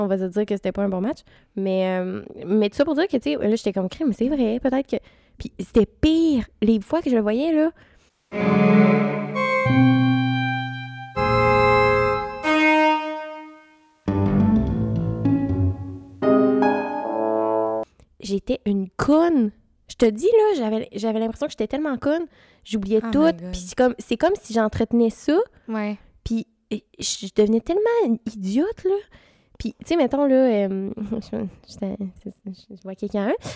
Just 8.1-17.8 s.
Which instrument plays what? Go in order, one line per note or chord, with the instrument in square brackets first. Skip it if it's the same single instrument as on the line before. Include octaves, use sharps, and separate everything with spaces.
[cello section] D3 F#3 G#3
[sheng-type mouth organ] C5 C#6
[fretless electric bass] B2 C4 [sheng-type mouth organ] G5
[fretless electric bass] E1 A#1 [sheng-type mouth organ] G#4 C5 E6
[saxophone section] D#4
[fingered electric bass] G2
G1
A3
C2
A1
A1
C#4
F#2
[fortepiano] C3 G#3 D#5
[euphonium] D4 [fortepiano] G#5
[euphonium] A2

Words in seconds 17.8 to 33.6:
j'étais une conne. Je te dis, là, j'avais, j'avais l'impression que j'étais tellement conne, j'oubliais Oh tout. Puis c'est comme, c'est comme si j'entretenais ça, Ouais. puis je je devenais tellement idiote, là. Puis, tu sais, mettons, là, euh, je, je- je vois quelqu'un,